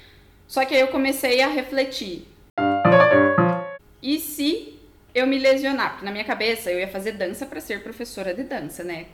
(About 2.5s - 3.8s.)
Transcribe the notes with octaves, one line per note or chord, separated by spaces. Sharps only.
G2 F5
F3 D5
C#5
D5
G2 C#5
F3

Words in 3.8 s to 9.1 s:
e se eu me lesionar? Porque na minha cabeça eu ia fazer dança para ser professora de dança, né?